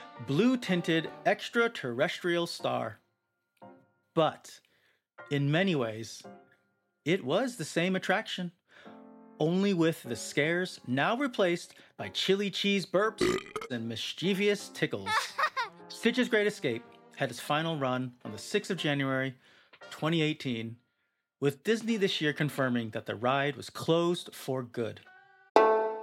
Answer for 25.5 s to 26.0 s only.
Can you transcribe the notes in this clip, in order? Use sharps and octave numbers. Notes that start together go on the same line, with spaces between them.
A3